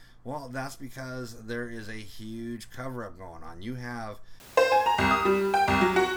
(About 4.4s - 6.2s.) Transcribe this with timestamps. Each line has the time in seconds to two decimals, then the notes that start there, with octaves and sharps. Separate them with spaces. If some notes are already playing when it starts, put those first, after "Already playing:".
4.57 C5
4.72 G#5
4.86 A#5
4.98 C2
5.11 D#6
5.25 G3
5.54 G5
5.68 C2
5.81 F#3
5.96 F#4